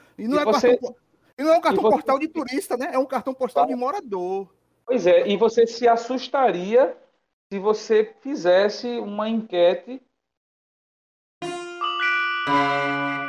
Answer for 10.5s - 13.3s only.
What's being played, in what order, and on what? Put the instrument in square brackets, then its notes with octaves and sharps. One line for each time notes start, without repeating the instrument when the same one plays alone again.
[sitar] F4
[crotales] D6 D#6 F#7
F#6 B6 D7
[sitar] C#3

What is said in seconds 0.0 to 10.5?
E não, e é, você... cartão, e não é um cartão você... postal de turista, né? É um cartão postal de morador. Pois é, e você se assustaria se você fizesse uma enquete